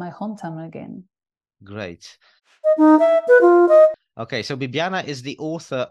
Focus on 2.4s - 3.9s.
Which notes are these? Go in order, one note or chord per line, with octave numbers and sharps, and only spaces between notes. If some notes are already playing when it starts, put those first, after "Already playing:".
D#5
D#4
E5
B4
F4
D#5